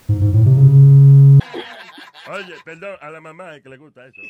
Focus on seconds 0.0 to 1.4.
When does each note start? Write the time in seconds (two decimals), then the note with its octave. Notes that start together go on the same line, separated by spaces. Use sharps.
0.09 G#2
0.21 G#2
0.33 A2
0.46 C3
0.57 C#3